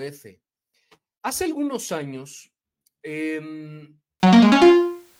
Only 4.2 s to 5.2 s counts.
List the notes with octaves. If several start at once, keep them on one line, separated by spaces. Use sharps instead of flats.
F#3
A#3
G#3
C#4
F4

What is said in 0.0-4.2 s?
F. Hace algunos años, em,